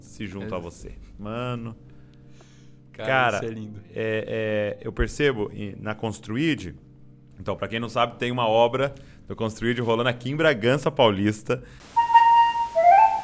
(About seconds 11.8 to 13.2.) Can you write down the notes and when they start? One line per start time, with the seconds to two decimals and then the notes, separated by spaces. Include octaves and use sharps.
11.97 A#5
12.14 A#5
12.30 A#5
12.76 E5
12.84 F5
12.91 G5
12.98 A5